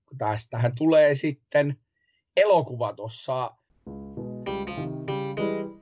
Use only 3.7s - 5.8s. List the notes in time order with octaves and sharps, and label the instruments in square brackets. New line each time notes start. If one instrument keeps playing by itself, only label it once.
[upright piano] C#2
B2 G#3
[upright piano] C#2 [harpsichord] G3
[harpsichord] F3
[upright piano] C3 D#3
[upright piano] C#3 [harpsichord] G3
[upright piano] E3 G3 [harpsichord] G#3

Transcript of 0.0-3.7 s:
tästähän tulee sitten elokuva tuossa